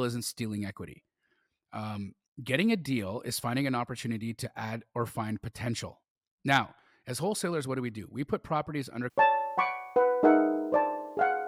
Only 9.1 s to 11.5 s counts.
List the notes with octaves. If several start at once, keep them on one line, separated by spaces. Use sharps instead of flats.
C#5 D5 A5
F#5 B5 C#6 D6
B4 F#5
D#4 G#4 A#4 E5 F#5
C5 D5 A5
G#4 F5 F#5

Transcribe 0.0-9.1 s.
isn't stealing equity. Um, getting a deal is finding an opportunity to add or find potential. Now as wholesalers what do we do we put properties under